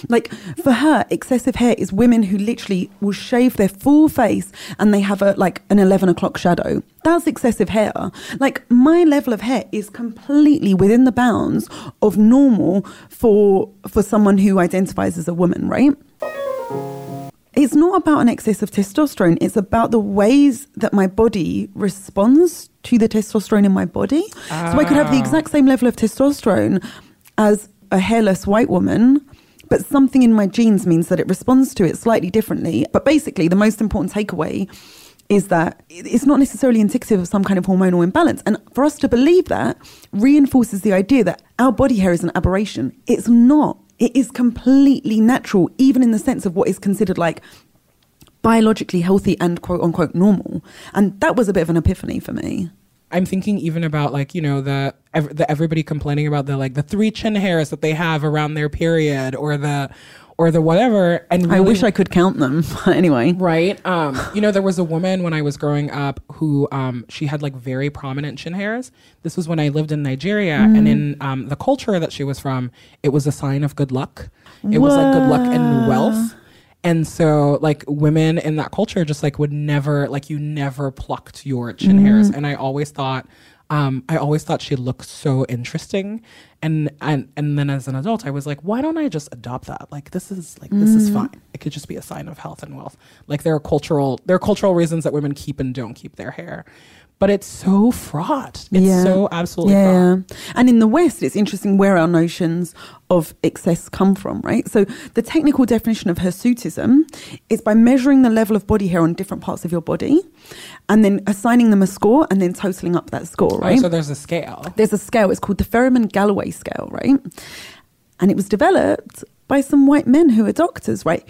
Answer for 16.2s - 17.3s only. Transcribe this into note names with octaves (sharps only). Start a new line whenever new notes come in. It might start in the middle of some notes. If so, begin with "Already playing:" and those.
D#5
C#5
C5
A#4
C#3 F3 G#4
C#3 F3